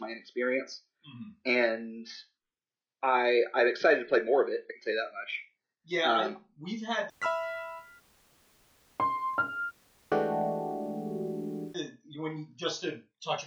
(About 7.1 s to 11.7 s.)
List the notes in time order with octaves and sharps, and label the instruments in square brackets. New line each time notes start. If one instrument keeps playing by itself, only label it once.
[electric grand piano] E5 B5 E6 F6 B6
[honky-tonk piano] C6
F6
[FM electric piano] E3 G#3 A3 D4 F#4 G4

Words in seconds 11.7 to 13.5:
to when you, just to touch